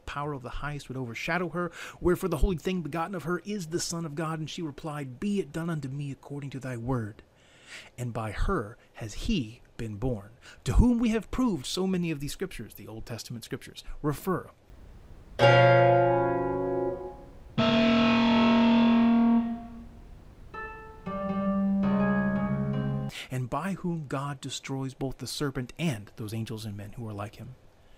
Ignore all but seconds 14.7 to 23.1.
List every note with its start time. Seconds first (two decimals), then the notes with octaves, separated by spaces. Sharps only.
15.39 B2 F3 C#4 F5
17.59 A#3 E5
20.54 A4
21.06 G3
21.29 G3
21.83 C#2
21.99 G#4
22.35 C#3
22.73 C4